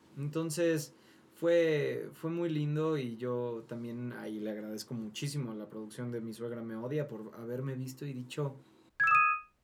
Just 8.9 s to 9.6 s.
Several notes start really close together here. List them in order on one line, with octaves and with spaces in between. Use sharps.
G#6 E6 E7 D#6 D#7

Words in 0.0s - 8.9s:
Entonces, fue, fue muy lindo y yo también ahí le agradezco muchísimo a la producción de Mi Suegra Me Odia por haberme visto y dicho,